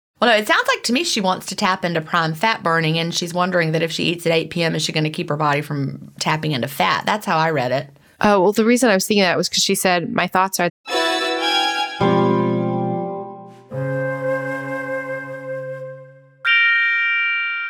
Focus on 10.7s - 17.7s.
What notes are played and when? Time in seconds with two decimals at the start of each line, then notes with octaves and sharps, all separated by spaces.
10.89 E4 F#4 B4 E6 A6
11.38 G5 G#5 F6 G#6
12.01 B2 F3 G3 G#3 C4 C6 D6
13.71 C#3 C5
16.45 F6 G6 A#6 D7 F7 G7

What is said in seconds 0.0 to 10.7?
well, no, it sounds like to me she wants to tap into prime fat burning, and she's wondering that if she eats at 8 p.m., is she going to keep her body from tapping into fat? That's how I read it. Oh, well, the reason I was thinking that was because she said, My thoughts are